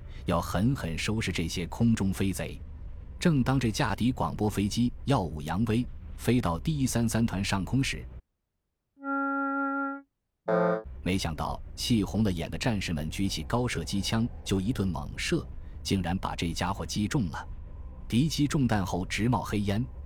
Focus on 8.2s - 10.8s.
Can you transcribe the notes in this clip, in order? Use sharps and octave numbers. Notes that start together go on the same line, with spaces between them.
C#4
A2 F3